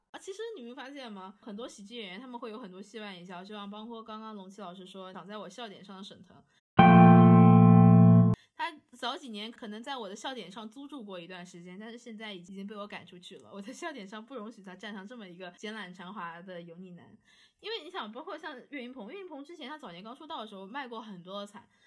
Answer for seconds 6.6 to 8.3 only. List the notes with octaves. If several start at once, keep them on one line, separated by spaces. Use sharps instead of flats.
A#2 F3 A3 G5